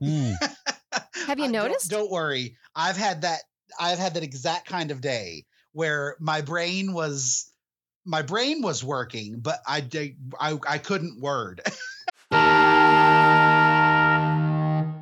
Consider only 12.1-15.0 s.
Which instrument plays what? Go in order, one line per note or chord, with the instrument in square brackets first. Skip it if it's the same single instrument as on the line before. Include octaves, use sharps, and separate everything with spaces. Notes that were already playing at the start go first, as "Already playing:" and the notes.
[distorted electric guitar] D#3 G4 [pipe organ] A#4 [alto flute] A5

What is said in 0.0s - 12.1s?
Mm. Have you I- don't- noticed? Don't, worry. I've had that. I've had that exact kind of day where my brain was my brain was working, but I did I, I couldn't word.